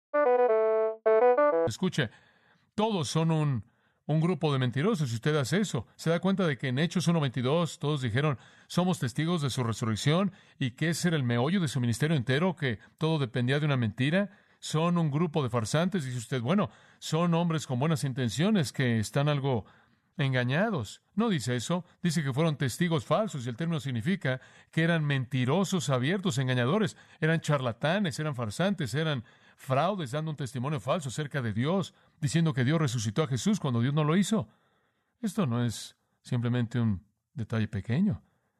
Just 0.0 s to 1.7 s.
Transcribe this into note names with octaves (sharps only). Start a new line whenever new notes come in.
D4
B3
B3
A3
A3
B3
D4
E3